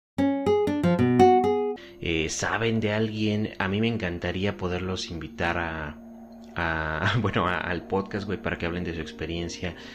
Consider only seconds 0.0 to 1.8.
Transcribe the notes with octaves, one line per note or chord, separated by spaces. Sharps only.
C#4
G#4
D4
F3
B2
F#4
G#4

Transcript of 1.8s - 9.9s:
eh, saben de alguien. A mí me encantaría poderlos invitar a, a bueno, al podcast, güey, para que hablen de su experiencia,